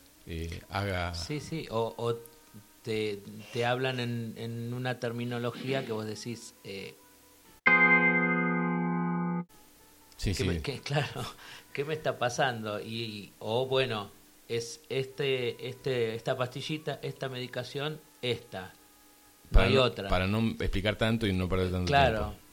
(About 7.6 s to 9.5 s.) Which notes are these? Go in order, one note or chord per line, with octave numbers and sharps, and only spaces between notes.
F3 B3 G#4 C5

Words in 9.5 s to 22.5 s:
sí, sí. que, claro ¿qué me está pasando? Y, o bueno, es este, este, esta pastillita, esta medicación, esta. No hay otra. Para no explicar tanto y no perder tanto claro.